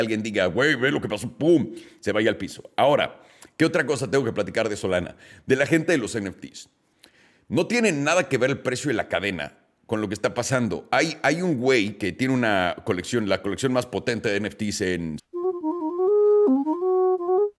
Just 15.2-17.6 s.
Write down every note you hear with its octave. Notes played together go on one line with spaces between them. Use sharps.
F4
F#4
F4
D#4
F4
D#4
F4
F#4
G#4
C4
C#4
D#4
F4
F#4
F4
F#4
G#4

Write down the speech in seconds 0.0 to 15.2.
alguien diga, güey, ve lo que pasó, ¡pum! Se vaya al piso. Ahora, ¿qué otra cosa tengo que platicar de Solana? De la gente de los NFTs. No tiene nada que ver el precio de la cadena con lo que está pasando. Hay, hay un güey que tiene una colección, la colección más potente de NFTs en